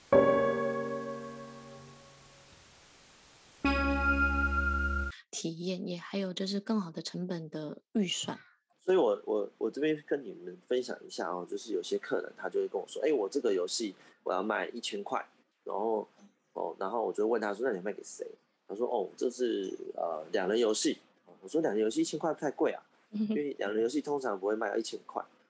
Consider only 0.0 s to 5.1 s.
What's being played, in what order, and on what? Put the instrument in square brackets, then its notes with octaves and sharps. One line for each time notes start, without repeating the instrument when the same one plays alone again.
[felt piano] C#3 A#3 G4 [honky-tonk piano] C#5
[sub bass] C#2 [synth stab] C#4 D#7 [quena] F6